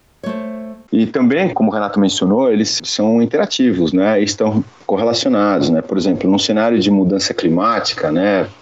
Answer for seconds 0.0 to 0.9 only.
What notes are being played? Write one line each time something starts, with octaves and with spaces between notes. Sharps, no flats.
A3 C5 C#5